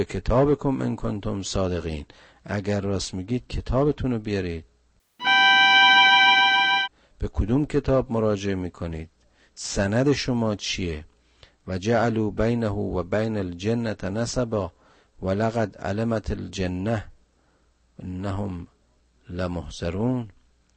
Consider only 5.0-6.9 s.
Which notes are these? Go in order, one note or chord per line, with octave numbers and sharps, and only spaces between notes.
G5 B5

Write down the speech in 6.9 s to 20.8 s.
به کدوم کتاب مراجعه می‌کنید؟ سند شما چیه؟ و جعلوا بینه و بین الجنه نسبا و لقد علمت الجنه انهم لمحذرون